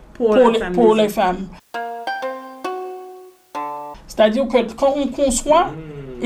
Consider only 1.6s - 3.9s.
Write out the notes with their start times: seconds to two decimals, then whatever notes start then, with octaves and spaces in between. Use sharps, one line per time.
1.74 A#3
2.07 G5
2.22 C4
2.64 F#4
3.55 D3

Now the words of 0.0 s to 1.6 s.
Pour, les, pour les femmes.